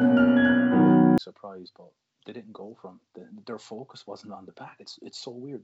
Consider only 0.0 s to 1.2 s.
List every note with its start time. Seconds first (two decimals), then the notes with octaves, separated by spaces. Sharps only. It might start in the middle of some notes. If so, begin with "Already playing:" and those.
Already playing: B2 A#3 C#4 F#6
0.17 F6
0.37 G#6
0.45 F#6
0.71 D#3 F#3 B3